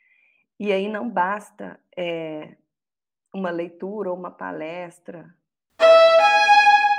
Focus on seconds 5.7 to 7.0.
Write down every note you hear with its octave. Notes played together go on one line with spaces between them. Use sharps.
E5
G#5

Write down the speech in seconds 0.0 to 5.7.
E aí não basta é, uma leitura ou uma palestra